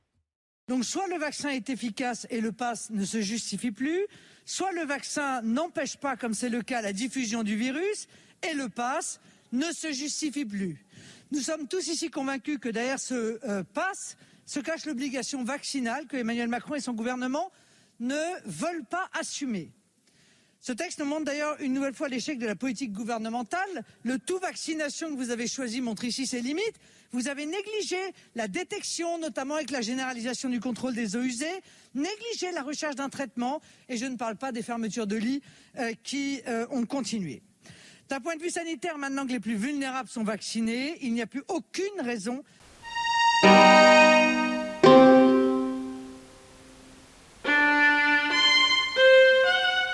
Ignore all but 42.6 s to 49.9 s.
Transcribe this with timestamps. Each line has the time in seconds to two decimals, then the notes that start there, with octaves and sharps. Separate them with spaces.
42.82 A#5
43.43 G3 B3 D#4
44.83 C4 G4
47.45 D4
48.32 C6
48.96 C5
49.45 F#5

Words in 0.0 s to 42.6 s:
Donc soit le vaccin est efficace et le pass ne se justifie plus, soit le vaccin n'empêche pas, comme c'est le cas, la diffusion du virus et le pass ne se justifie plus. Nous sommes tous ici convaincus que derrière ce euh, pass se cache l'obligation vaccinale que Emmanuel Macron et son gouvernement ne veulent pas assumer. Ce texte nous montre d'ailleurs une nouvelle fois l'échec de la politique gouvernementale. Le tout vaccination que vous avez choisi montre ici ses limites. Vous avez négligé la détection, notamment avec la généralisation du contrôle des eaux usées, négligé la recherche d'un traitement, et je ne parle pas des fermetures de lits euh, qui euh, ont continué. D'un point de vue sanitaire, maintenant que les plus vulnérables sont vaccinés, il n'y a plus aucune raison